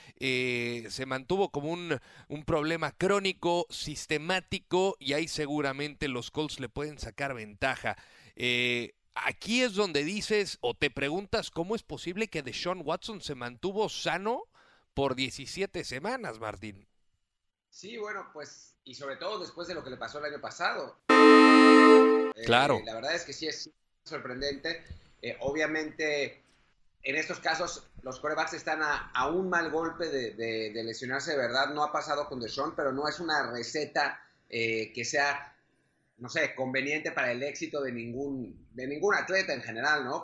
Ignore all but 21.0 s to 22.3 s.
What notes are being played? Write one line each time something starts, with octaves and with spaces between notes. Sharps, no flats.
C4 D#4 A4